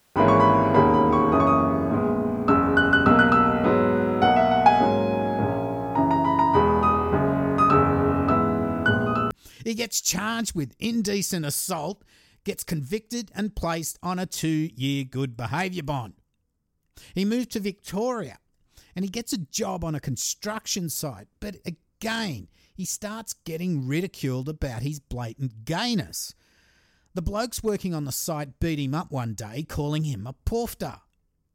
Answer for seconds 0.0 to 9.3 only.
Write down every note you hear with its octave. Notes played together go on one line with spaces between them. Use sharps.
G#1 G#2 E3 A#3 C#4 B5
C#6
B5
E1 D#2 D#3 A#3 C#4 B5
B5
C#6
F#1 F#2 E3 A#3 C#4 D#6
C#6
D#6
A#1 A#2 G#3 B3
F#1 E2 C#3 E6
F#6
F#6
B1 B2 A#3 E6
F#6
E6
G#2 F#3 B3
B1 B2 A#3 F#5
E5
F#5
G#5
G#2 F#3 A#3 C#4
A#1 A#2 A#3 C#4
F#2 C#3 E3 A#5
A#5
B5
A#5
E1 E2 B2 G#3 B5
D#6
F#1 F#2 C#3
D#6
F#1 E2 C#3 E6
G#2 E3 B3 E6
A#1 A#2 G#3 B3 F#6
D#6
E6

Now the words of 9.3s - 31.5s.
he gets charged with indecent assault, gets convicted, and placed on a two year good behaviour bond. He moved to Victoria and he gets a job on a construction site, but again, he starts getting ridiculed about his blatant gayness. The blokes working on the site beat him up one day, calling him a poofter.